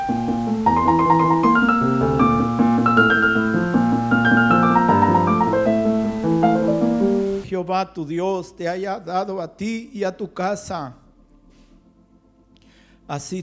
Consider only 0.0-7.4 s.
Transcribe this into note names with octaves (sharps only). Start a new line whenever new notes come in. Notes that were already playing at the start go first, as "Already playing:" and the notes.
Already playing: G5
A#2
A#2
A3
E2 A#5
C6
E3 A#5
C6
E3 A#5
E3 C6
A#5
A#3 C6
F6
A#3
E6
C3
D2
A#2 D6
A#2
A#2
A#2
E6
A2 F6
G6
A2
F6
A2
F3
A#2
A#2
A#2 F6
G6
A#2
F6
F3 E6
D6
A#3
A#5
G2 A#5
A#5
F3
A#5
A3 D6
A#5
A2
C5
A2 E5
A3
A3
E3
A3 F5
C5
E3
D5
A#3
G3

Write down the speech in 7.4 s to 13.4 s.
Jehová tu Dios te haya dado a ti y a tu casa. Así